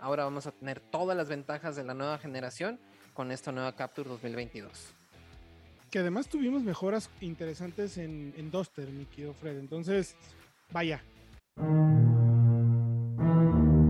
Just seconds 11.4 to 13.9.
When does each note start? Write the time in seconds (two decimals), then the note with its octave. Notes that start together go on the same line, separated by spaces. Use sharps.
11.58 D#3
11.92 A#2
13.20 E3
13.52 D#2